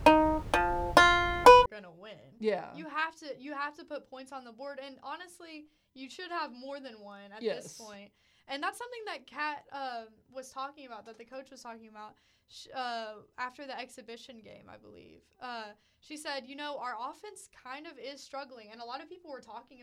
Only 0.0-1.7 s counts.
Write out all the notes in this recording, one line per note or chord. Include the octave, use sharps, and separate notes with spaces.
D#4
F3
F4
B4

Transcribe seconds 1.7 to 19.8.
gonna win. Yeah. You have to you have to put points on the board, and honestly, you should have more than one at Yes. this point. And that's something that Kat uh, was talking about, that the coach was talking about sh- uh, after the exhibition game, I believe. Uh, she said, you know, our offense kind of is struggling, and a lot of people were talking